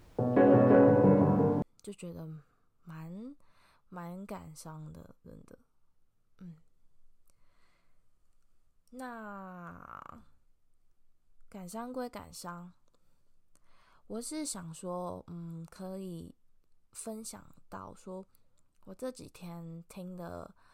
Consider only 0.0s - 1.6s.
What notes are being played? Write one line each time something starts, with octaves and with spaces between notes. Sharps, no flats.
B2
G#3 C#4 F#4 B4
B2
G#3 C#4 F#4 B4
D2
D3 G3 A#3
D2
D3 G3 A#3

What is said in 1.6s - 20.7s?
就觉得蛮蛮感伤的，真的，嗯。那感伤归感伤。我是想说，嗯，可以分享到说，我这几天听的